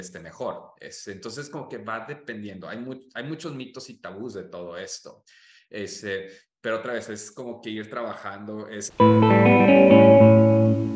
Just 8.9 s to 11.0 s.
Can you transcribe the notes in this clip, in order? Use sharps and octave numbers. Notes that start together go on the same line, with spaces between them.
A2 B4
A4
G3
B3
G3
C#4
A2 C#4
A2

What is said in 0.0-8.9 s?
esté mejor. Es, entonces, como que va dependiendo. Hay, hay muchos mitos y tabús de todo esto. Ese, pero otra vez es como que ir trabajando, es